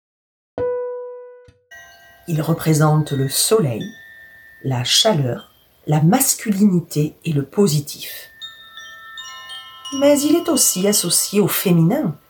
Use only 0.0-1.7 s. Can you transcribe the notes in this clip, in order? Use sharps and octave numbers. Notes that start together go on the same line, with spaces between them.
B4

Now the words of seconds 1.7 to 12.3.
Il représente le soleil la chaleur, la masculinité et le positif. Mais il est aussi associé au féminin